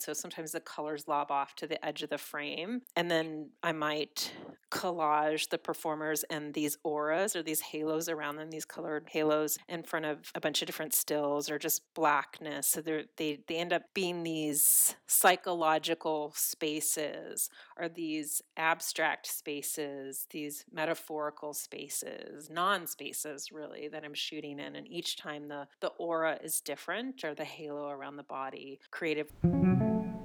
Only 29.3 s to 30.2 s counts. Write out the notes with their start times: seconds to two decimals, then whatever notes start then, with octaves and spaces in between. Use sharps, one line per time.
29.44 F3
29.53 C#4
29.62 F#3
29.71 C3
29.80 A3